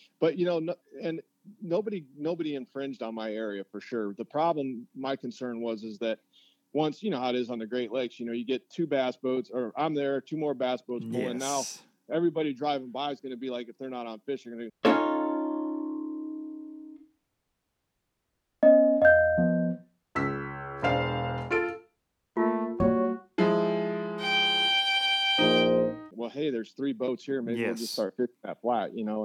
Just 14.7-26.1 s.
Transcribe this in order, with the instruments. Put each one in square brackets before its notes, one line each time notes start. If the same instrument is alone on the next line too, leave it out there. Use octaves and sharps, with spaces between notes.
[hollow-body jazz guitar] C#4 D#4 F4 A4 C#5
[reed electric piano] B3 C#4 [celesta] D#5
[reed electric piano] E2 F5 [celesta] D#5 G6
[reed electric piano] F3 B3
[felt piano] C#2 E6 B6
E1 D4 C5 F5 C7
F4 A4 D7
[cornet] A3 [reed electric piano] A#3 [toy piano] F4
[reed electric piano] G3 C#5 [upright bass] A#3 [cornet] F#4
[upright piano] F3 G#3 E4
[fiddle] G5
[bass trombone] A#1 [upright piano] D#4 [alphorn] C5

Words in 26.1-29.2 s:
to, well, hey, there's three boats here. Maybe we'll just start fishing that flat, you know?